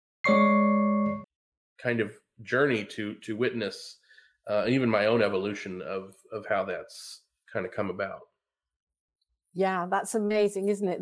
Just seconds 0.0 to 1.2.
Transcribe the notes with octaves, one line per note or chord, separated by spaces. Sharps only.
G#3 C#5 D5 C#6 C7